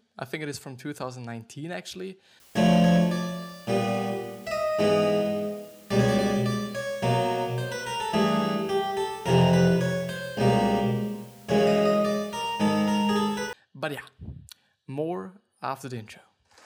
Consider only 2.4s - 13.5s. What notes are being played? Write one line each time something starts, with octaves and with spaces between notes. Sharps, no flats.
D2 D3 F3 A3 C#5
C#5
D5
A#2 G3 B3
E5
D#5
G#2 E3 G#3 B3
C#2 B2 G3 D5
C#5
D5
D5
D5
C#5
B2 F#3 A#3
C5
B4
A#4
A4
G2 E3 A3 G#4
G4
A4
F2 C3 E3 A#4
B4
C#5
C5
C#2 B2 G3 A#3
F#2 C#3 E3 G#3 C#5
D#5
D#5
D5
A#4
G#2 D#3 G#3 A4
A#4
G#4
A4
B4